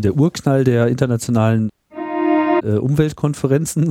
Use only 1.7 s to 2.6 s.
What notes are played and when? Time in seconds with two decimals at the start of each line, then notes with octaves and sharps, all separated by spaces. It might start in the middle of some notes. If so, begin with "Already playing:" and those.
1.94 D#4 F4